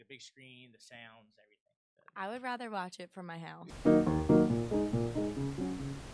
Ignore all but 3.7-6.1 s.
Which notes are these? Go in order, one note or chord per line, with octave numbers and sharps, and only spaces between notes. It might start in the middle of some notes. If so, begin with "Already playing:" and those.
D#3 F#3 A#3 D#4
D#2
D#3 F#3 A#3 D#4
A#2
G#3 D#4
A#2
G#3 D#4
C#3
F#3 C#4
C#3